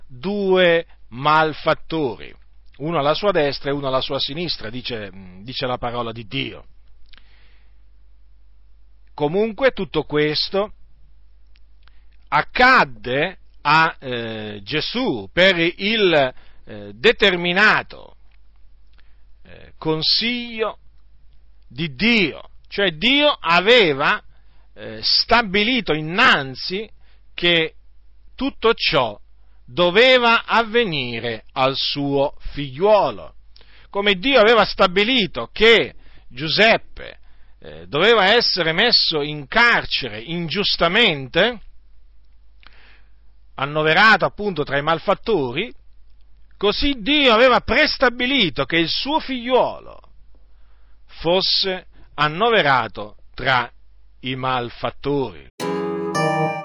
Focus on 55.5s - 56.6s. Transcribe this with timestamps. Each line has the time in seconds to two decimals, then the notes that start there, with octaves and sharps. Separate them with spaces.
55.60 F#2 E3 G#4
56.15 D#3 D5 D#5 G5 A#5